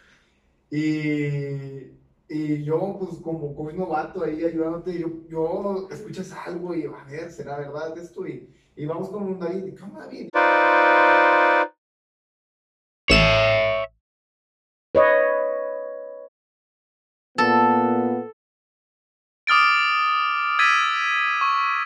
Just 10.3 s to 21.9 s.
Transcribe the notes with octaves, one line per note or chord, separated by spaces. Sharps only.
D#4 F4 B4 C5 D5
A1 C#5 E5 E7
B4 C#5 D#5
A#2 B3 A4
D6 D#6 F6 A6 D7
E6 G#6 A6 B6 D#7
C#6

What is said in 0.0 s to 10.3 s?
Y, y yo, pues, como, como novato ahí ayudándote, yo, yo escuchas algo y a ver, ¿será verdad esto? Y, y vamos con un David, y ¿cómo David?